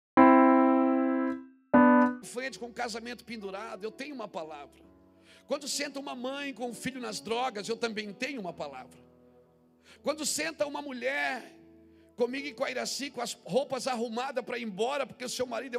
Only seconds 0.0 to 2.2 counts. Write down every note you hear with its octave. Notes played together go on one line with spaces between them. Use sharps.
C4 E4
B3 D4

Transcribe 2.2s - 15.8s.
frente com um casamento pendurado, eu tenho uma palavra. Quando senta uma mãe com um filho nas drogas, eu também tenho uma palavra. Quando senta uma mulher comigo e com a Iraci, com as roupas arrumadas para ir embora, porque o seu marido é